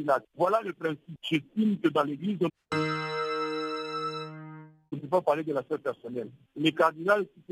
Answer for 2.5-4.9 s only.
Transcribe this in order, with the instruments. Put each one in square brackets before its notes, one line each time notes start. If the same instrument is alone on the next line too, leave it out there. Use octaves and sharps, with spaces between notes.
[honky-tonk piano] D#3 [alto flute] A#4 [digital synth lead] E6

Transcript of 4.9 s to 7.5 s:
ne peut pas parler de la l'affaire personnelle. Les cardinals qui